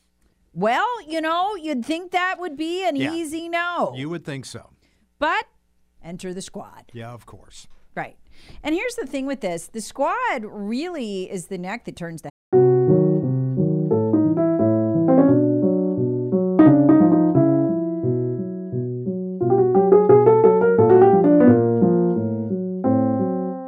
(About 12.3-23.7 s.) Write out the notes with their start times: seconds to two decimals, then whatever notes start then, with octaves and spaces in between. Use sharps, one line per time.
12.53 C3 F#4
12.87 D#3 F#3
13.22 C3
13.57 D#3 F#3
13.91 A2 A4
14.13 D#4
14.25 E3
14.37 E4
14.59 A2 E4
14.94 E3
15.08 C4
15.18 C#4
15.28 B2 D4
15.62 F#3
15.97 B2
16.32 F#3
16.59 D#4
16.66 C#3 D4
16.89 D#4
17.00 F3
17.12 D#4
17.35 C#3 E4
17.69 F3
18.03 B2
18.38 F#3
18.72 B2
19.06 F#3
19.41 B2 F4
19.50 G4
19.58 F#4
19.75 F#3 G4
19.92 G#4
20.09 B2 G#4
20.26 A4
20.44 F#3 A4
20.61 A#4
20.78 A#2 A4
20.90 F#4
21.01 G4
21.13 F3
21.24 D4
21.40 B3
21.47 A#2 A#3
21.82 F3
22.15 A2
22.50 F#3
22.84 A2 C4
23.19 F#3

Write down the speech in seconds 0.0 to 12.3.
Well, you know, you'd think that would be an Yeah. easy no. You would think so. but enter the squad. Yeah, of course. Right. And here's the thing with this the squad really is the neck that turns the